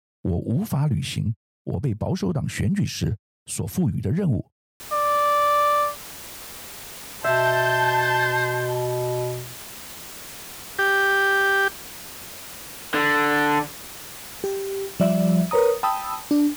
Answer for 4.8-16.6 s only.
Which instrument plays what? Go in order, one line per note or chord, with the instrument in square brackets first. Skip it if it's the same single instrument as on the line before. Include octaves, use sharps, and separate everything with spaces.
[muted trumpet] D5
[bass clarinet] B2 [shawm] C5 [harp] E5 [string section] A5 G6
[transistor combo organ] G4
[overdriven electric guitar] D3
[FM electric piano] G4
F3 G3 D5 E5
A#4 B4 C#5 A#5 D#6
G5 A5 B5 D#6 E6
D4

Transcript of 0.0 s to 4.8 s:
我无法履行我被保守党选举时所赋予的任务，